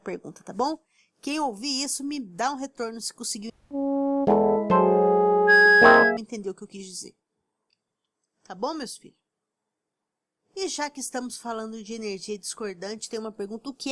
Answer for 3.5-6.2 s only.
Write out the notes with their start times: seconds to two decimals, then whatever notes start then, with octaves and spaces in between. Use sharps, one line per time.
3.73 C#4
4.27 E2 G#3 E4 A4
4.70 F#3 G#4 A4 C5
5.48 G#6
5.82 D#2 D#3 A#3 C4 E5